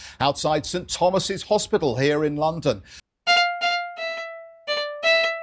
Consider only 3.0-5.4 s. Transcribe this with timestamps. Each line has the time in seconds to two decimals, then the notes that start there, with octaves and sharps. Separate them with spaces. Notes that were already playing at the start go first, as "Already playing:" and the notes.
3.27 F5
3.61 F5
3.98 E5
4.68 D5
5.03 E5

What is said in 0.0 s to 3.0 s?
outside St Thomas's Hospital here in London.